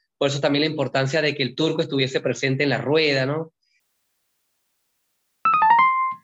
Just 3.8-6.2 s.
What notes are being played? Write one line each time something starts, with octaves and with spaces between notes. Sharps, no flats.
E6
D#6
A5
A#5
C6